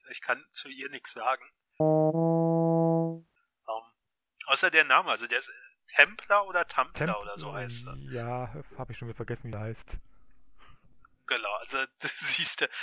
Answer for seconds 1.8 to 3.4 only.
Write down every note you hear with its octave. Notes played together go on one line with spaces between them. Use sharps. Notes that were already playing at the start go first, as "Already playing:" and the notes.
Already playing: D#3
E3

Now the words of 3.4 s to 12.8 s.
Ähm, außer der Name, also der ist Templer oder Tampler Temp- oder so heißt er. Ja, habe ich schon wieder vergessen, wie der heißt. Genau, also siehst du.